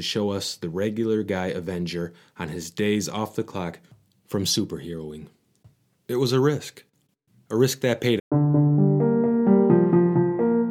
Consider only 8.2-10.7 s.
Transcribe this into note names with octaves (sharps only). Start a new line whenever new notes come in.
D3
D3
G3
A#3
A#3
G3
F3
F3
F3
A#3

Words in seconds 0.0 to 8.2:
show us the regular guy Avenger on his days off the clock from superheroing. It was a risk. A risk that paid